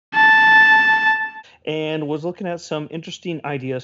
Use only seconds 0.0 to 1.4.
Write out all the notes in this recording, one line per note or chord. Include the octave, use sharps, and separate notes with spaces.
A5